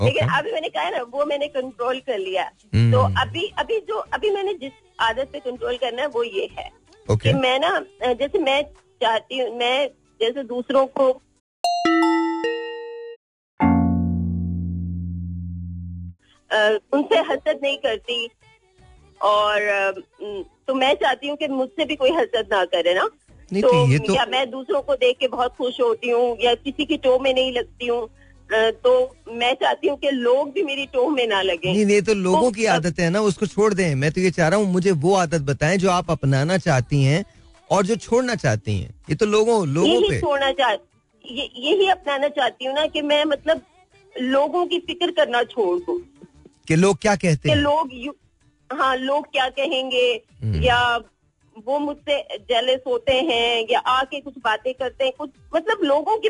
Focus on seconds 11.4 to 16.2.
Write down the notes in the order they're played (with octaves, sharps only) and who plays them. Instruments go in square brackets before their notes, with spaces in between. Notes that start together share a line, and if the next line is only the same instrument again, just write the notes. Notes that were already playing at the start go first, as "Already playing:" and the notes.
[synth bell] F5
E4
A5
A#4
[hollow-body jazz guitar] F2 A#3 C#4 F5 F#5 A5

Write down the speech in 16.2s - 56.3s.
अ, उनसे हसद नहीं करती और म, तो मैं चाहती हूँ कि मुझसे भी कोई हसद ना करे ना। तो, तो ये तो या मैं दूसरों को देख के बहुत खुश होती हूँ या किसी की टो में नहीं लगती हूँ। तो मैं चाहती हूँ कि लोग भी मेरी टोह में ना लगे। नहीं ये तो लोगों की तो- आदत है ना उसको छोड़ दें। मैं तो ये चाह रहा हूँ मुझे वो आदत बताएँ जो आप अपनाना चाहती हैं और जो छोड़ना चाहती हैं। ये तो लोगों लोगों पे। छोड़ना चाह ये, यही अपनाना चाहती हूँ ना कि मैं मतलब लोगों की फ़िक्र करना छोड़ दूँ। कि लोग क्या कहते हैं? लोग यू हाँ लोग क्या कहेंगे हम्म। या वो मुझसे जेलस होते हैं या आके कुछ बातें करते हैं कुछ मतलब लोगों की